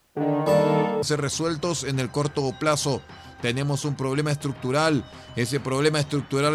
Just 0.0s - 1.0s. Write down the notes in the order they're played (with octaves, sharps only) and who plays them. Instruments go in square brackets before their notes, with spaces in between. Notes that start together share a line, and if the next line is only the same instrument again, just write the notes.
[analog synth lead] D3 [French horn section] D#3
[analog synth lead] D#3 [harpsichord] G3 D4 A5 [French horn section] A#3 A4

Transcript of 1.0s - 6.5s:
ser resueltos en el corto plazo tenemos un problema estructural. Ese problema estructural